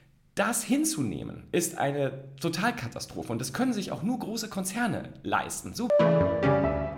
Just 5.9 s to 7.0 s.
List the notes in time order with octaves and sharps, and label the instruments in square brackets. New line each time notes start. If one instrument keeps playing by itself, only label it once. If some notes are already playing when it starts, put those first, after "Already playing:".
Already playing: [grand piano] D5
[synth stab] C#3 E3 A3 E4
F#2
C#3 G3 C#4 G4
[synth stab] D2 [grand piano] E5